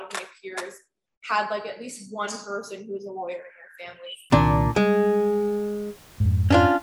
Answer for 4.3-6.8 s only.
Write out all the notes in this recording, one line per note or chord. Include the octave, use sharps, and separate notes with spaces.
C2 A#2 D#3 C4 D4
G3 G#3
F2 G#2
C#4 D4 F4